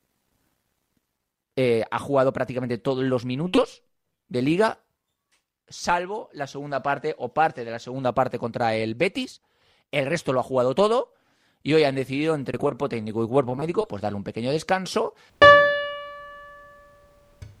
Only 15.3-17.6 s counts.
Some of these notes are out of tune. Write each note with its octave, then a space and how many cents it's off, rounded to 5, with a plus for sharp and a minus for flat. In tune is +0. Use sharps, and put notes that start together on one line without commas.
D5 -30